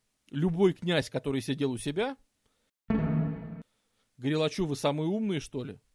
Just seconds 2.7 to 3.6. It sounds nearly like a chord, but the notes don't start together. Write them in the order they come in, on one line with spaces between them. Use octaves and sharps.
A3 C#4 D#3 F3